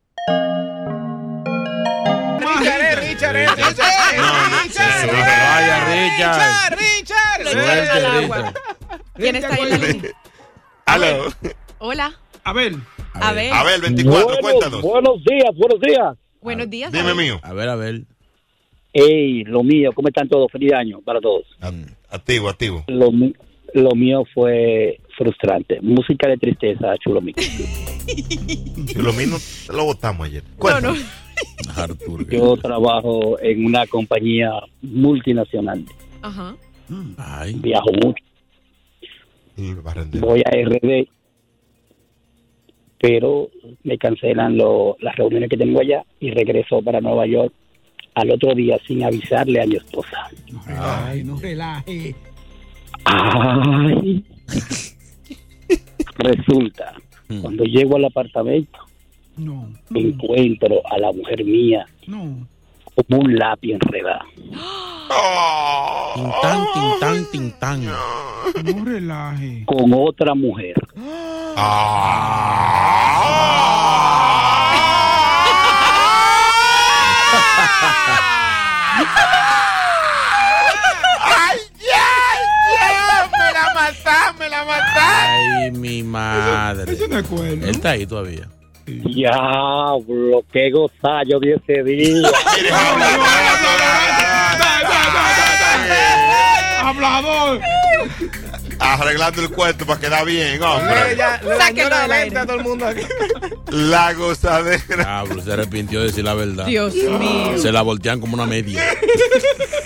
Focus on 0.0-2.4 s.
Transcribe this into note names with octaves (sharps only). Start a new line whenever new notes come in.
F5
F3 C4 D#5
D#3 A#3
F3 A#3 C5
D#5
F5 A#5
D#3 G3 C4 D#5 G5